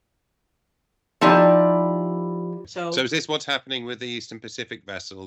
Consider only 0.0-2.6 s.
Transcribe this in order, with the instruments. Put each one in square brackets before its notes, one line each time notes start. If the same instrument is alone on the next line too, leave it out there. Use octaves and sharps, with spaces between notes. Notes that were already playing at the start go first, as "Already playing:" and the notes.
[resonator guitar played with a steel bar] F3 D#4 E4 G4 D5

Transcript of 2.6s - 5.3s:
So, so is this what's happening with the Eastern Pacific vessel?